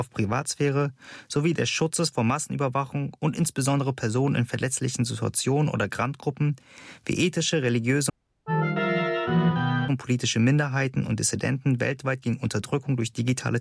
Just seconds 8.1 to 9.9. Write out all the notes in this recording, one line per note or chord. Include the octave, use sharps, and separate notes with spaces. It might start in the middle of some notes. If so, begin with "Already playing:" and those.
D#3 F3 G3 A4
F5
F4 A#4 E5 F5
A#2 E3 F3 B3 F#4
B2 D#3 G5